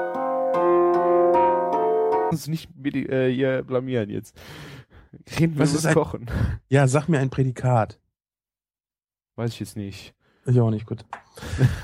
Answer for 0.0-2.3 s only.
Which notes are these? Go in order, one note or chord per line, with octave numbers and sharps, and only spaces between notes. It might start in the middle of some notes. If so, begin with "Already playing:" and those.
Already playing: F3 D#4 F#5
C4
F3 C5
F3 F#4
D#4
D#4 A4
D#4 F#4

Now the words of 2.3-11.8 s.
uns nicht äh, hier blamieren jetzt. Reden wir Was ist ein- Kochen. Ja, sag mir ein Prädikat. Weiß ich jetzt nicht. Ich auch nicht gut.